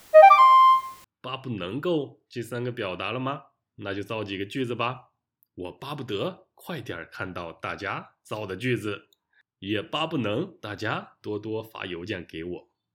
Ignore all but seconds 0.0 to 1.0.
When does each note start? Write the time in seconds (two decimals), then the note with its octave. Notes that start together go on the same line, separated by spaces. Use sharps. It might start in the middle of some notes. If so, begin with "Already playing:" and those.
0.14 D#5
0.22 G5
0.30 D6
0.38 C6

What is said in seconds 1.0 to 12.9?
”“巴不能够”这三个表达了吗？那就造几个句子吧。我巴不得快点看到大家造的句子，也巴不能大家多多发邮件给我，